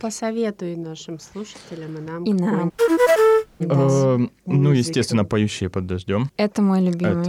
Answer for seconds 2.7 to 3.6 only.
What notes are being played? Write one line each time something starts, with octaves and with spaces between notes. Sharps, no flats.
A#4
E4
B4
E5
A4